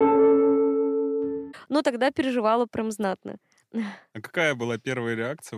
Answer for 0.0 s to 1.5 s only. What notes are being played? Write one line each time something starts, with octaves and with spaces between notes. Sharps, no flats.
C#4 A4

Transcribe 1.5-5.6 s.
но тогда переживала прям знатно. А какая была первая реакция?